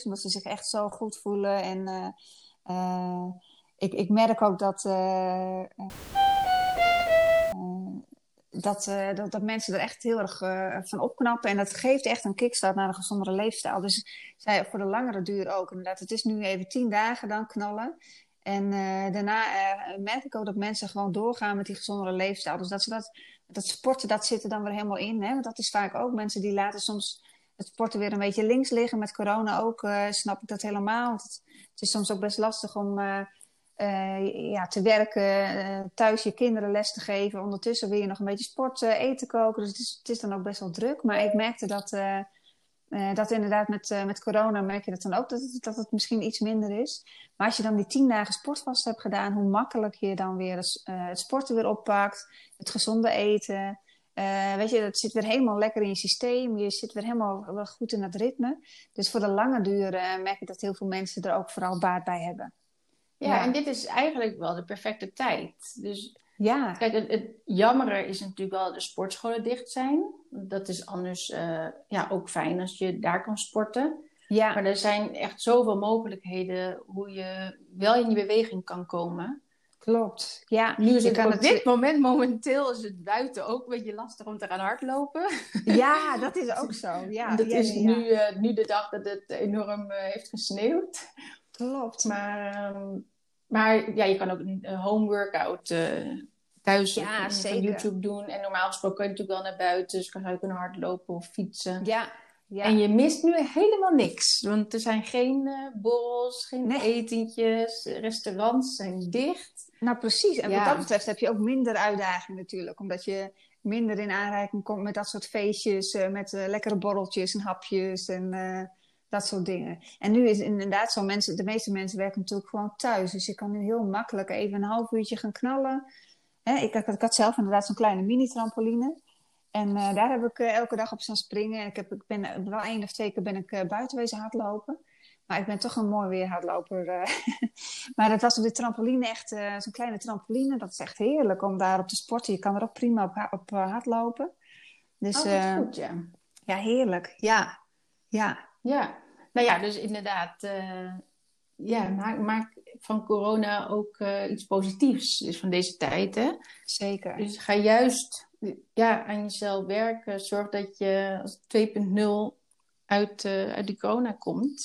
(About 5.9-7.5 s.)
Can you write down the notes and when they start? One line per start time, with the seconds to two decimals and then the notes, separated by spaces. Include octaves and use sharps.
6.15 G5
6.47 F#5
6.78 F5
7.09 E5